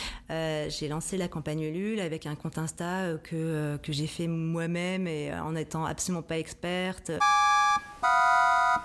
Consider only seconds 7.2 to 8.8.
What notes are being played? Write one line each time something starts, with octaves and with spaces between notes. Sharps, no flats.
G#5 D6
F5 F#5 B5 D#6